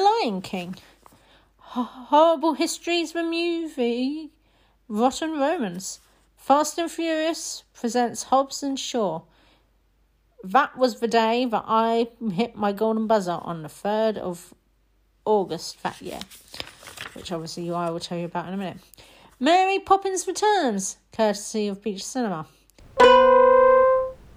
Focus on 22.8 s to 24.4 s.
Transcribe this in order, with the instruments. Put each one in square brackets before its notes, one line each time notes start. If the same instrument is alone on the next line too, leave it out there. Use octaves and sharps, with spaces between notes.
[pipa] B3 B4 [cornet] C5